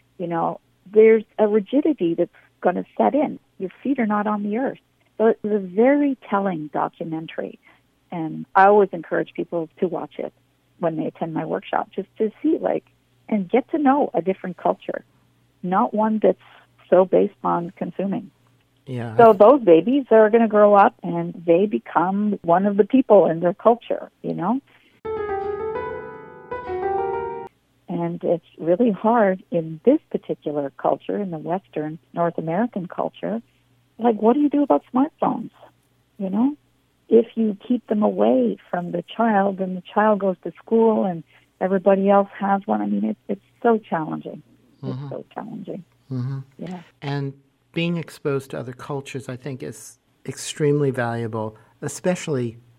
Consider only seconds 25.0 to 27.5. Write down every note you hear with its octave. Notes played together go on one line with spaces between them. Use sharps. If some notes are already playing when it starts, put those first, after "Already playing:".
A4
G#4
G4
G#4
A4
B4
B4
B4
F#4
G4
A#4
A#4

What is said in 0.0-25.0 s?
you know there's a rigidity that's going to set in. Your feet are not on the earth. So it was a very telling documentary. And I always encourage people to watch it when they attend my workshop just to see like and get to know a different culture not one that's so based on consuming Yeah. so those babies are going to grow up and they become one of the people in their culture, you know?